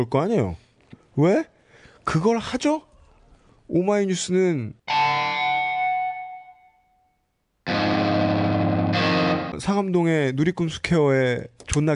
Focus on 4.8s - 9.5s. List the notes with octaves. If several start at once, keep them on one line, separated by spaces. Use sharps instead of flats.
F#5 A5
F2 G#2
F2 D#3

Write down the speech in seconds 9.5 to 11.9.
상암동의 누리꿈 스퀘어에 존나